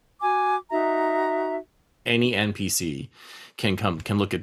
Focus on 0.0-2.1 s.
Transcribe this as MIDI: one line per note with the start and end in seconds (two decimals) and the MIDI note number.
0.21 0.56 66
0.21 0.56 80
0.21 0.56 86
0.71 1.57 63
0.71 1.57 66
0.71 1.57 76
0.71 1.57 82